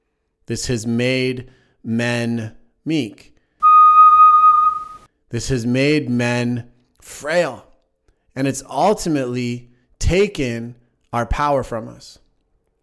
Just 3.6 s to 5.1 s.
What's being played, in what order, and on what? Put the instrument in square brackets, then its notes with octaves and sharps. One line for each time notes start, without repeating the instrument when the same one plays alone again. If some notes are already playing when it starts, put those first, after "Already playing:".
[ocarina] D#6